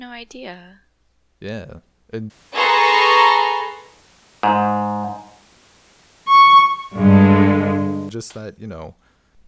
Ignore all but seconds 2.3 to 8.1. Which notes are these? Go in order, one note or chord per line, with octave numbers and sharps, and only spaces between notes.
G#4 A4 B4 A#5 C6 C#6
G#2
C#6
G2 D3 G#3